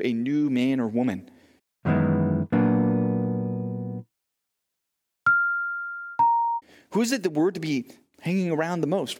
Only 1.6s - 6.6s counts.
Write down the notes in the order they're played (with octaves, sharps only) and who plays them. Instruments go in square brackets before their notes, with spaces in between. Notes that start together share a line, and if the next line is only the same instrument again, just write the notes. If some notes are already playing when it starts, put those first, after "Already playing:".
[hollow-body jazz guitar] F#2 D#3 E3 G#3 B3 E4
A#2 F#3 A#3 B3 D4
[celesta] F6
A#5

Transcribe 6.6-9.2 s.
Who is it that we're to be hanging around the most?